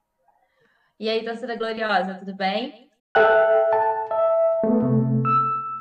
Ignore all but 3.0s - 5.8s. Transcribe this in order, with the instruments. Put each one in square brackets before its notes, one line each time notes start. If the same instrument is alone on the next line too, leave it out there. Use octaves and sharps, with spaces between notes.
[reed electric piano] A4 E5 G5 F#6
A5
E5
A3 B3
C3 A3
E6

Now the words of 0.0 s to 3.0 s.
E aí, torcida gloriosa, tudo bem?